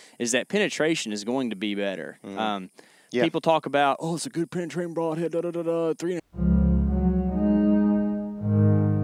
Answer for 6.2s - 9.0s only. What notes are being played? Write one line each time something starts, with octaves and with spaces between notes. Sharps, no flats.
C#2 F3
F#3
G#3 D#4
G#2 D#3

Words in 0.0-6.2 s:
is that penetration is going to be better. Mm-hmm. Um, yeah. People talk about, oh, it's a good penetrating broadhead, da da da da, three and